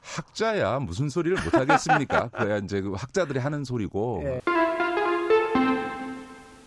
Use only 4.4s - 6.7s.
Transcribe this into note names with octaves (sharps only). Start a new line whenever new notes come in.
F4
E4
F4
G#4
F4
A4
C4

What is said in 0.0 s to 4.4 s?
학자야 무슨 소리를 못 하겠습니까? 그래야 이제 그 학자들이 하는 소리고 예.